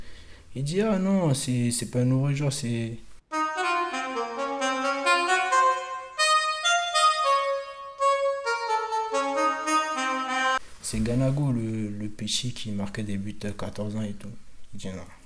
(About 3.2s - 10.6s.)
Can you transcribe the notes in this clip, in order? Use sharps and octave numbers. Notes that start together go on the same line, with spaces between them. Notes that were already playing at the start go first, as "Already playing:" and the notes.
D#4
F#4
F4
C4
A#3
C#4
C4
C#4
F4
F#4
C5
D#5
F5
D#5
C#5
C#5
A#4
A4
A4
C#4
D#4
D#4
C4
C4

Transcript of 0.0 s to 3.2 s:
Il dit, ah non, c'est pas un nouveau joueur, c'est